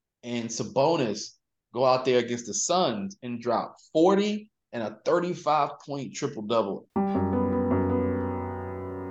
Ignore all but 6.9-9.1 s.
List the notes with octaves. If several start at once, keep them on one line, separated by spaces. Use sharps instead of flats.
G3
F#2
B3
B3
F#2
B3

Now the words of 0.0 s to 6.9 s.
and Sabonis go out there against the Suns and drop 40 and a 35 point triple double,